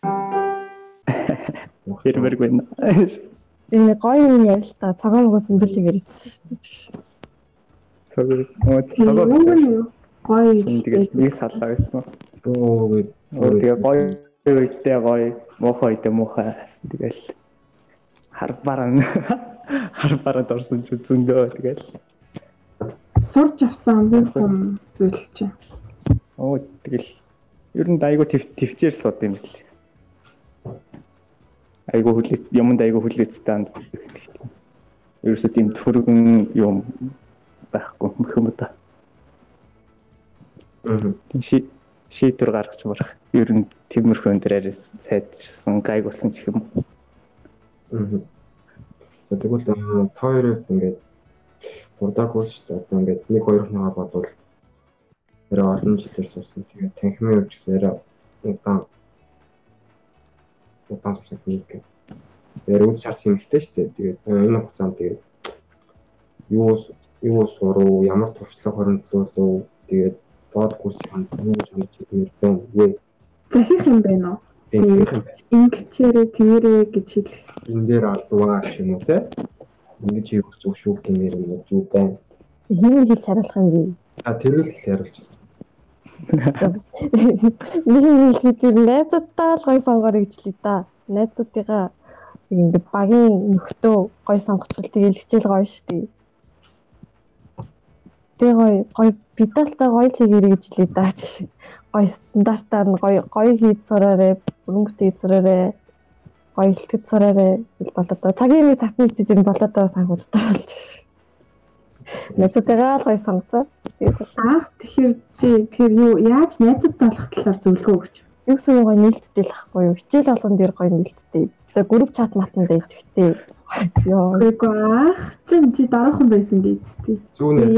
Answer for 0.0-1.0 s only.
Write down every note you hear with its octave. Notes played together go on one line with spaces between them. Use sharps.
G3
G4